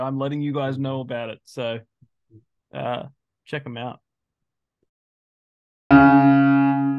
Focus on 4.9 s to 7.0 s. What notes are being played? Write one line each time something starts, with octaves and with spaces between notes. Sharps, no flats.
C#3